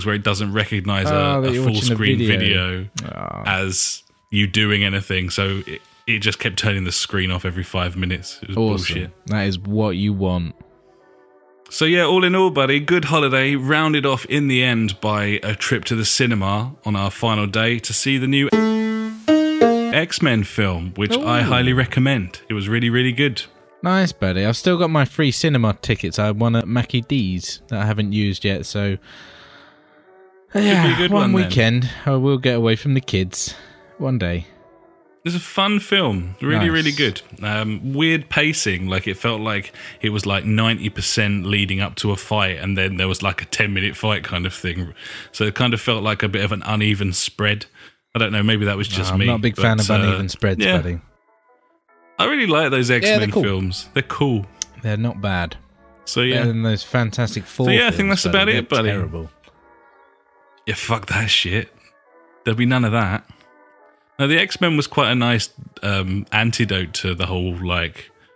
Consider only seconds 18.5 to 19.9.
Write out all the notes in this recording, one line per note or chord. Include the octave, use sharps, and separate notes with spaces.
A3
D#4
A#3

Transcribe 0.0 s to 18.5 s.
where it doesn't recognize Oh, a, a full watching a screen video. video, Oh. as you doing anything. So it, it just kept turning the screen off every five minutes. It was Awesome. bullshit. That is what you want. So yeah, all in all, buddy, good holiday. Rounded off in the end by a trip to the cinema on our final day to see the new